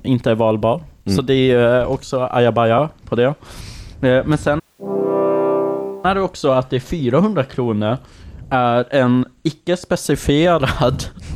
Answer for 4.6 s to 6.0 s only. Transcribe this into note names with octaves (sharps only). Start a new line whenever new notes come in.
G2 C3 E3 G3